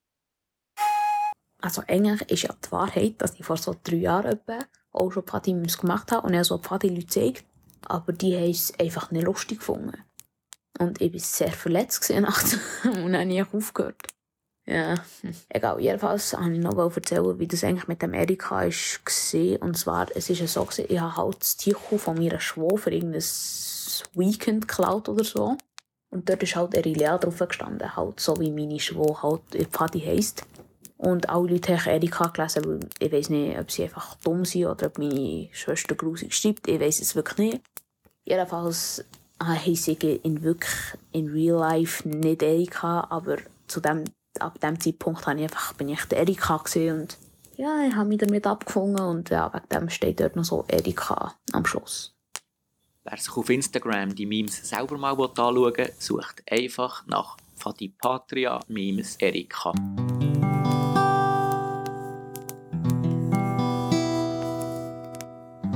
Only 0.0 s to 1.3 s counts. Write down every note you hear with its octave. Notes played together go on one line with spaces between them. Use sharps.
G#5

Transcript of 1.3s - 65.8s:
Also eigentlich ist ja die Wahrheit, dass ich vor so drei Jahren etwa auch schon Party-Memes gemacht habe und habe so Party-Leute gezeigt. Aber die haben es einfach nicht lustig gefunden. Und ich war sehr verletzt nachts. und dann habe ich aufgehört. Ja, egal. Jedenfalls wollte ich noch erzählen, wie das eigentlich mit dem Erika gesehen. Und zwar, es ist ja so gewesen, ich habe halt das Ticho von meiner Schwester irgendein Weekend geklaut oder so. Und dort ist halt Erilea drauf gestanden, halt so wie meine Schwester halt Pfadi heisst. Und alle Leute haben Erika gelesen, weil ich weiß nicht, ob sie einfach dumm sind oder ob meine Schwester grusig schreibt. Ich weiß es wirklich nicht. Jedenfalls heisse ich in wirklich, in real life nicht Erika, aber zu dem ab dem Zeitpunkt habe ich einfach, bin ich der Erika und ja, ich habe mich damit abgefunden und ja, wegen dem steht dort noch so Erika am Schluss. Wer sich auf Instagram die Memes selber mal anschauen will, sucht einfach nach Fatipatria Memes Erika.